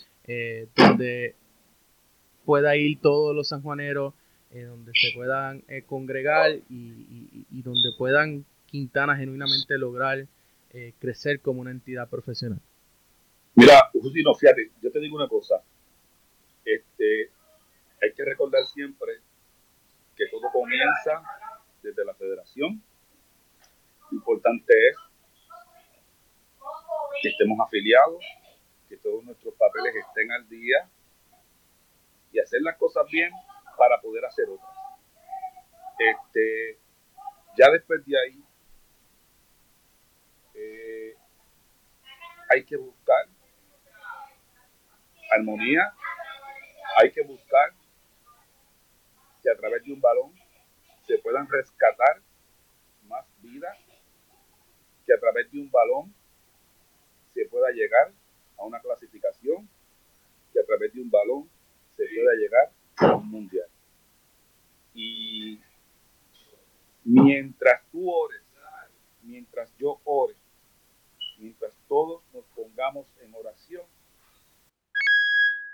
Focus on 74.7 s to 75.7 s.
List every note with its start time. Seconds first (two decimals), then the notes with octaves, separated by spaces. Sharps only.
74.95 G#6
75.01 C#7
75.07 G#6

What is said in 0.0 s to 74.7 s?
eh, donde pueda ir todos los sanjuaneros, eh, donde se puedan congregar y, donde puedan Quintana genuinamente lograr crecer como una entidad profesional. Mira, Justino, fíjate, yo te digo una cosa. Este, hay que recordar siempre que todo comienza desde la federación. Lo importante es que estemos afiliados, que todos nuestros papeles estén al día y hacer las cosas bien para poder hacer otras. Este, ya después de ahí, eh, hay que buscar armonía, hay que buscar que a través de un balón se puedan rescatar más vidas, que a través de un balón se pueda llegar a una clasificación, que a través de un balón se pueda llegar a un mundial. Y mientras tú ores, mientras yo ore, mientras todos nos pongamos en oración,